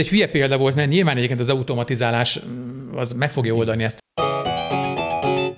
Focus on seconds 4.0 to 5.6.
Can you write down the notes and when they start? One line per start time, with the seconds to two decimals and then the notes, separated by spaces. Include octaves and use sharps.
4.18 C#3 E3 D#5
4.45 E2 F#5
4.57 G5
4.70 C#3 F#3 G#5
4.84 G#5
4.97 E2 A5
5.11 G#5
5.23 C#3 F#3 G#5
5.37 A5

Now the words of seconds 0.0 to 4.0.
egy hülye példa volt, mert nyilván egyébként az automatizálás mm, az meg fogja oldani ezt